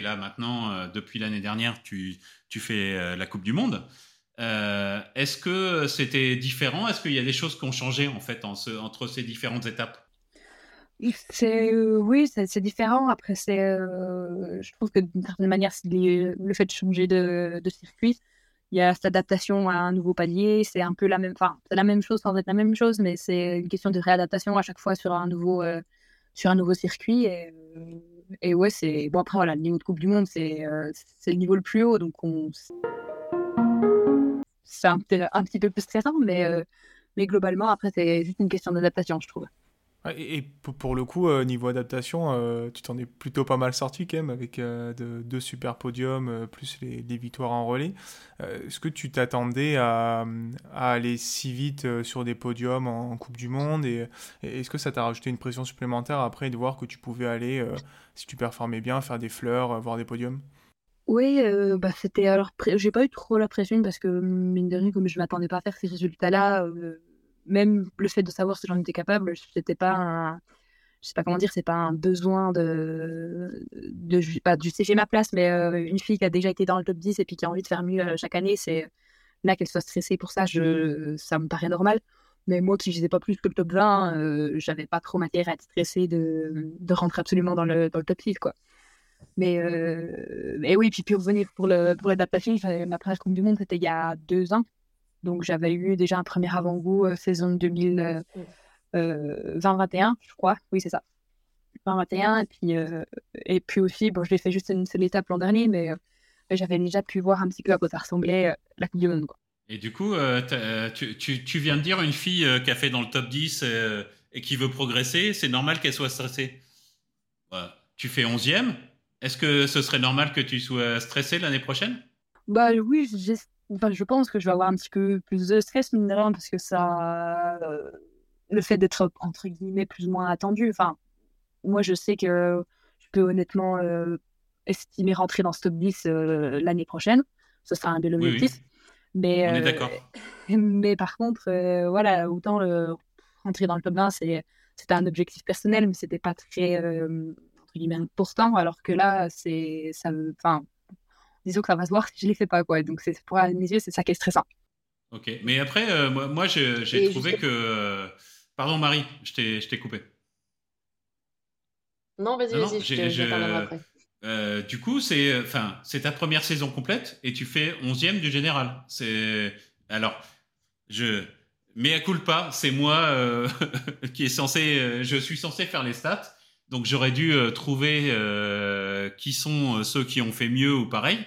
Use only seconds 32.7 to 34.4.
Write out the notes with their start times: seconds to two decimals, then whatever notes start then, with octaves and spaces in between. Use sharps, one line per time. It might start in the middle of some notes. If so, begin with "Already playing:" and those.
Already playing: F4
32.84 A#4
33.09 D#5
33.32 F4
33.57 A#3
33.82 G#4
34.07 C#4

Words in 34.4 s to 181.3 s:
c'est un, un, petit peu plus stressant, mais, mais globalement, après, c'est juste une question d'adaptation, je trouve. Et pour le coup, euh, niveau adaptation, euh, tu t'en es plutôt pas mal sorti quand même, avec euh, deux super podiums, plus les, victoires en relais. Est-ce que tu t'attendais à, aller si vite sur des podiums en, Coupe du Monde est-ce que ça t'a rajouté une pression supplémentaire après de voir que tu pouvais aller, si tu performais bien, faire des fleurs, voir des podiums? Oui, bah c'était alors j'ai pas eu trop la pression parce que mine de rien comme je m'attendais pas à faire ces résultats-là, même le fait de savoir si j'en étais capable, c'était pas un, je sais pas comment dire, c'est pas un besoin de, de, pas du j'ai ma place, mais euh, une fille qui a déjà été dans le top 10 et puis qui a envie de faire mieux euh, chaque année, c'est là qu'elle soit stressée pour ça, je, ça me paraît normal. Mais moi qui faisais pas plus que le top 20, euh, j'avais pas trop matière à être stressée de, de rentrer absolument dans le, dans le top 6, quoi. Mais, mais oui, puis, puis revenir pour le pour l'adaptation, ma première Coupe du Monde, c'était il y a deux ans. Donc j'avais eu déjà un premier avant-goût euh, saison 2021, euh, euh, je crois. Oui, c'est ça. 2021. Et puis, et puis aussi, bon, je l'ai fait juste une seule étape l'an dernier, mais j'avais déjà pu voir un petit peu à quoi ça ressemblait la Coupe du Monde. Et du coup, tu, tu, tu, viens de dire une fille qui a fait dans le top 10 et qui veut progresser, c'est normal qu'elle soit stressée. Tu fais 11e. Est-ce que ce serait normal que tu sois stressée l'année prochaine? Bah oui, Enfin, je pense que je vais avoir un petit peu plus de stress, mine de rien, parce que ça. Euh, le fait d'être, entre guillemets, plus ou moins attendu. Enfin, moi, je sais que je peux honnêtement euh, estimer rentrer dans ce top 10 euh, l'année prochaine. Ce sera un bel objectif. Mais, On est d'accord. Mais par contre, voilà, autant rentrer dans le top 20, c'était un objectif personnel, mais c'était pas très, entre guillemets, important. Alors que là, c'est. Ça, enfin, disons que ça va se voir si je les fais pas quoi. Donc c'est pour mes yeux c'est ça qui est stressant. Ok, mais après euh, moi, moi j'ai trouvé que euh, pardon Marie, je t'ai coupé. Non vas-y vas-y, je, je, après. Euh, du coup, c'est enfin c'est ta première saison complète et tu fais 11e du général. C'est alors je mais à culpa, c'est moi qui est censé je suis censé faire les stats donc j'aurais dû euh, trouver euh, qui sont euh, ceux qui ont fait mieux ou pareil.